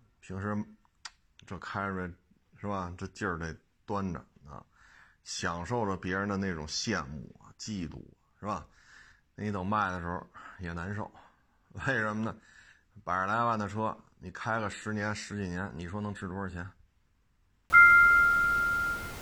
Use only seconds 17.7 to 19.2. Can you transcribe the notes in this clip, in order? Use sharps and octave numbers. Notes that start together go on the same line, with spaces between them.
E6 F6 C7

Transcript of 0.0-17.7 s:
平时。这开着是吧？这劲儿得端着，享受着别人的那种羡慕啊、嫉妒，是吧？你等卖的时候也难受，为什么呢？百十来万的车，你开个十年、十几年，你说能值多少钱？